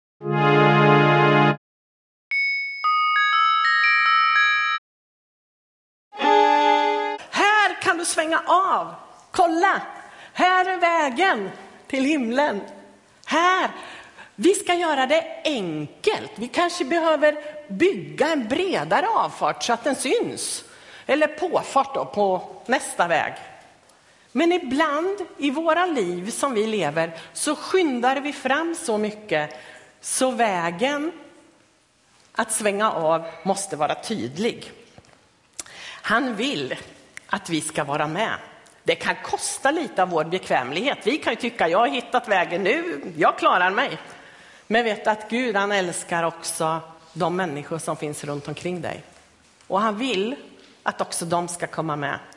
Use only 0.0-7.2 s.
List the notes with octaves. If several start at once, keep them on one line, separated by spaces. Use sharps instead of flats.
D3 G#3 F4 G#4
C#7
D#6
G#6
E6
A#6
D7
E6
G#6
D4 G#4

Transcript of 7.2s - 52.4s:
Här kan du svänga av. Kolla, här är vägen till himlen. Här. Vi ska göra det enkelt. Vi kanske behöver bygga en bredare avfart så att den syns. Eller påfart då på nästa väg. Men ibland i våra liv som vi lever så skyndar vi fram så mycket så vägen att svänga av måste vara tydlig. Han vill att vi ska vara med. Det kan kosta lite av vår bekvämlighet. Vi kan ju tycka, jag har hittat vägen nu, jag klarar mig. Men vet att Gud han älskar också de människor som finns runt omkring dig. Och han vill att också de ska komma med